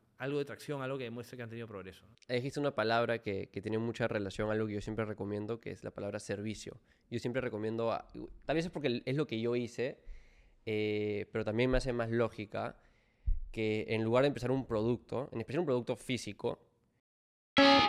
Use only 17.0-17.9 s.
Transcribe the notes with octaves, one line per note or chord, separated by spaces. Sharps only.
C#4 G#4 E5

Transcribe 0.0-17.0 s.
algo de tracción, algo que demuestre que han tenido progreso. Dijiste una palabra que, que, tiene mucha relación a algo que yo siempre recomiendo, que es la palabra servicio. Yo siempre recomiendo, tal vez es porque es lo que yo hice, eh, pero también me hace más lógica que en lugar de empezar un producto, en especial un producto físico,